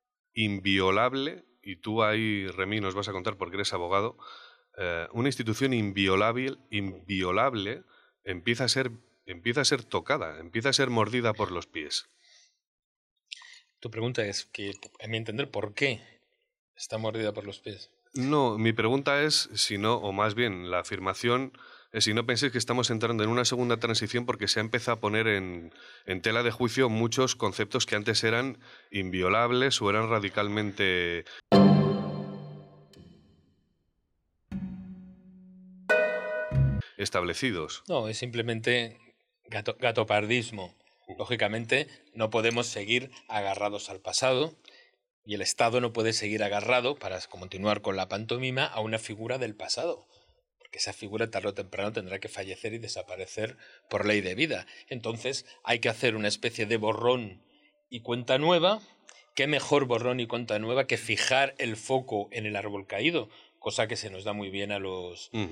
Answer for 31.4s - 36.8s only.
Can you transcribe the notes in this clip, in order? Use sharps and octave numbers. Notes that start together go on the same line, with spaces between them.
D2 G2 G3 C5 C6
F#3
B4 D#5
C2 G#2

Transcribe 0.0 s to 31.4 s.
inviolable, y tú ahí, Remy, nos vas a contar porque eres abogado, eh, una institución inviolable, inviolable empieza, a ser, empieza a ser tocada, empieza a ser mordida por los pies. Tu pregunta es que, a mi entender, ¿por qué está mordida por los pies? No, mi pregunta es si no, o más bien la afirmación es si no penséis que estamos entrando en una segunda transición porque se ha empezado a poner en, tela de juicio muchos conceptos que antes eran inviolables o eran radicalmente